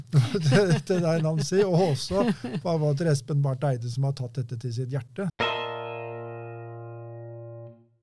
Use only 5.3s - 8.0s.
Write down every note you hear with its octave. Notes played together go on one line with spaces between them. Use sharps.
A#2 A#4 D#5 E5 A5 C6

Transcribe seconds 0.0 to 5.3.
til deg, Nancy. Og også til Espen Barth Eide, som har tatt dette til sitt hjerte.